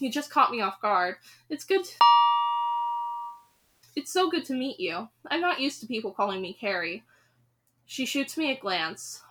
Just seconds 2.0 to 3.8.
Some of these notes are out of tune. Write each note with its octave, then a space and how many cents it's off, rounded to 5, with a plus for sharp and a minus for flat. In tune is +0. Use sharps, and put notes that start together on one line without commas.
A#5 +30 D6 -15